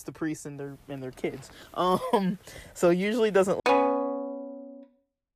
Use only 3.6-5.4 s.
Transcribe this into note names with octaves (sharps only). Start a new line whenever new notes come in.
B3 C#4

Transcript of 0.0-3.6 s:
the priests and their and their kids. Um so usually doesn't